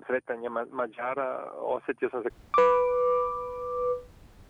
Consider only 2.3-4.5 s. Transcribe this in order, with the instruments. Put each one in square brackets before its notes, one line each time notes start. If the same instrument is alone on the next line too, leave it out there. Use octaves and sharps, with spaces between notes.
[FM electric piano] B4 D6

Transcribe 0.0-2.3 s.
sretanje Mađara, osetio sam se